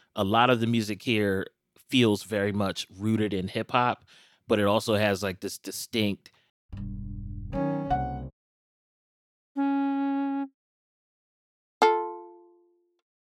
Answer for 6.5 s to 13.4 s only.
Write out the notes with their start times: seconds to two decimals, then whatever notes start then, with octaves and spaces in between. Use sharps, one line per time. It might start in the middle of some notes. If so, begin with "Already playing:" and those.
6.73 E1 G2
7.53 D#3 F#3 B3 C#4
7.90 C2 C#3 A#3 F#5
9.56 C#4
11.82 F4 A4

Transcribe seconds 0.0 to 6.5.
A lot of the music here feels very much rooted in hip hop, but it also has like this distinct